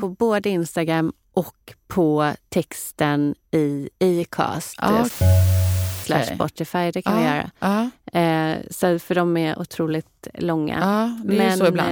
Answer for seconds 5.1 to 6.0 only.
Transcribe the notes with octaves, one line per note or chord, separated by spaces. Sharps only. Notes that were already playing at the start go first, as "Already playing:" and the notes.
F#2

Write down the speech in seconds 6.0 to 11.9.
slash Spotify. Det kan vi ja, göra. ja, Eh, så, för de är otroligt långa. ja, det är ju Men, så ibland.